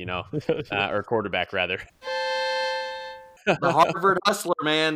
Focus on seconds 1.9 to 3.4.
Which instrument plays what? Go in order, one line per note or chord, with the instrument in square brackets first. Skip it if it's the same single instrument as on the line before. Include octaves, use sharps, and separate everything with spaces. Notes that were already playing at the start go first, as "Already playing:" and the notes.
[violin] C5 A5